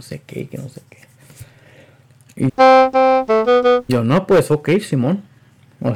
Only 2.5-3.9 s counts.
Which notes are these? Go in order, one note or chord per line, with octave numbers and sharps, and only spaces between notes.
C4
C4
A3
B3
B3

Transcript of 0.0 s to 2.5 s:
sé qué, que no sé qué. Y